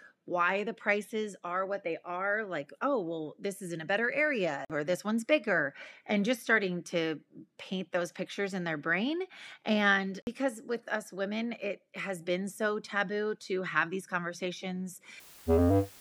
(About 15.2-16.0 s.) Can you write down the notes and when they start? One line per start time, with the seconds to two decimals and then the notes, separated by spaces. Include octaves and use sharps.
15.48 E2
15.58 F2
15.70 G2